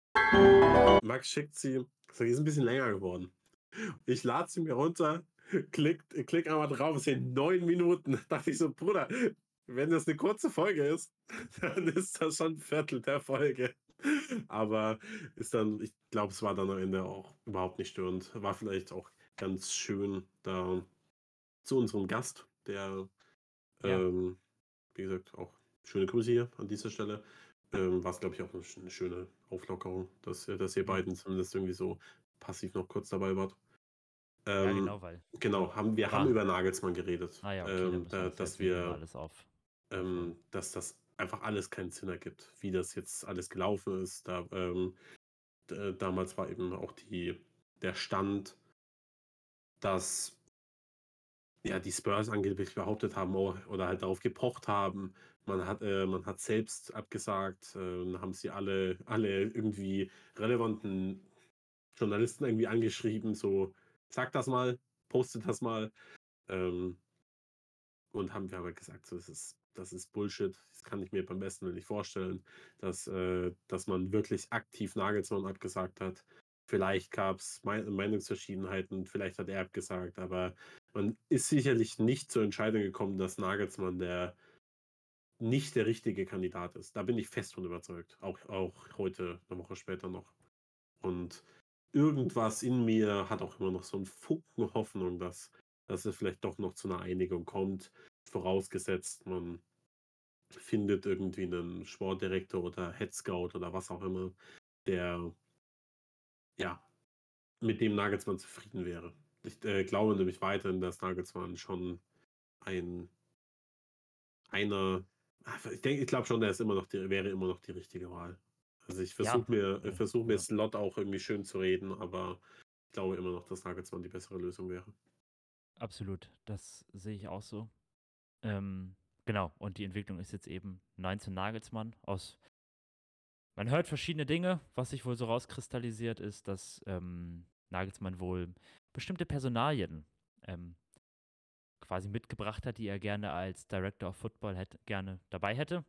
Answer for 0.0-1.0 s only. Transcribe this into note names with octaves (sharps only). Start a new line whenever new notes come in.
A5 C#6 G6 G#6 B6 C7
A#1 F2 G3 G4 G7
G4
D1 E5 G#5 B5
B4 D5 F#5 B5
G3 D#4 F4 C#6 C#7 F#7